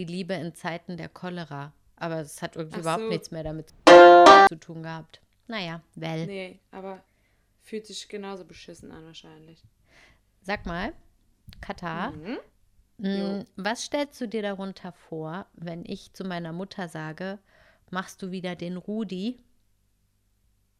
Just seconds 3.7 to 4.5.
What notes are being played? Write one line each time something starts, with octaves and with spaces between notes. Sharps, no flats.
F3 F4
G3 G4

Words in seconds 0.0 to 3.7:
Liebe in Zeiten der Cholera. Aber es hat irgendwie Ach überhaupt so. nichts mehr damit